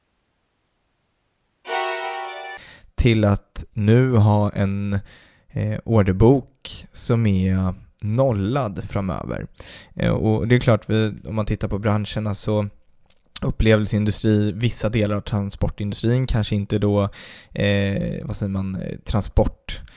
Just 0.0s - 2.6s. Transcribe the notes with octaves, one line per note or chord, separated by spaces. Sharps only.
F#4 G4 A#4 E5 F#5 B5
D5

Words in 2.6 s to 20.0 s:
till att nu ha en eh, orderbok som är nollad framöver. Eh, och det är klart, vi, om man tittar på branscherna så upplevelseindustri, vissa delar av transportindustrin, kanske inte då, eh, vad säger man, eh, transport